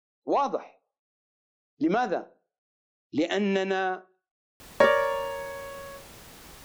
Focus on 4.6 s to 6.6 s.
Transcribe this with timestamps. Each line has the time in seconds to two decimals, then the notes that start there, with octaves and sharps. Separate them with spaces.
4.80 A#4 C#5 D5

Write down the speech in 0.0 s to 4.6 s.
واضح. لماذا؟ لأننا